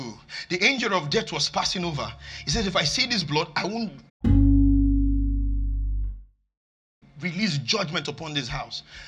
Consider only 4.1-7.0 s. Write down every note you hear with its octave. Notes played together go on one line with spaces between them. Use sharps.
G1 C#4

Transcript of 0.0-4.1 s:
the angel of death was passing over. He said, If I see this blood, I won't